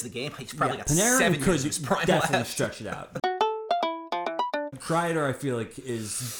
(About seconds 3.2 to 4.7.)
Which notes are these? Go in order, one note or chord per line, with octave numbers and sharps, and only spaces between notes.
F#4
A4
F5
E4
F3
E3
B5
D4